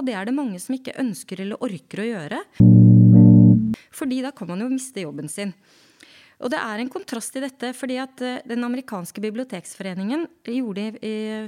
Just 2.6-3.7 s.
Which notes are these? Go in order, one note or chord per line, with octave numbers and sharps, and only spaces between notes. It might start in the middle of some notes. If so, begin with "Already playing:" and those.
Already playing: A#2 F#3 A#3 D4
A#2
F#3 A#3 D4
A3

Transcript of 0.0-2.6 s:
Og det er det mange som ikke ønsker eller orker å gjøre.